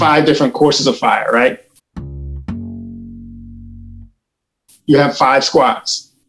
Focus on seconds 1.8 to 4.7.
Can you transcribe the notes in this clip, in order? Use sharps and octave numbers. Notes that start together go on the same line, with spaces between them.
C#2
F#1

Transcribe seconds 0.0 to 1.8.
five different courses of fire, right?